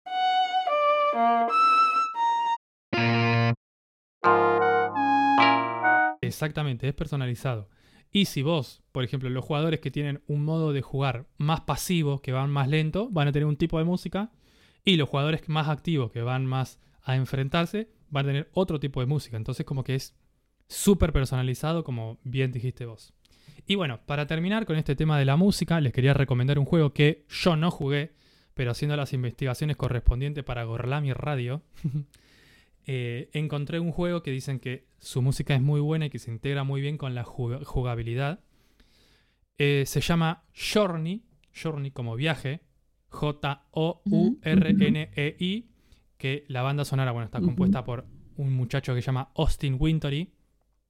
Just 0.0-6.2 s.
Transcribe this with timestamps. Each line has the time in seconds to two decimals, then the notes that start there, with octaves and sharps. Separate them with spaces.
0.10 F#5
0.70 D5
1.16 A#3
1.50 E6
2.17 A#5
2.94 A#2 F4
4.24 G#2 F3 F4 A#4
4.61 F#5
4.96 C#4 G#5
5.38 A#2 E4 A#4
5.83 D#4 F#5